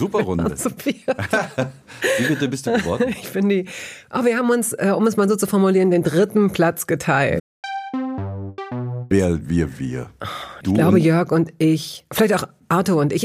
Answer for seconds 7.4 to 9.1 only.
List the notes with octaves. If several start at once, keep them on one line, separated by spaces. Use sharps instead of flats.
G5
C4
G2
G4
B2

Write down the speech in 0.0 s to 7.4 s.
Super Runde. zu viert. Wie bitte bist du geworden? Ich bin die. Oh, wir haben uns, äh, um es mal so zu formulieren, den dritten Platz geteilt.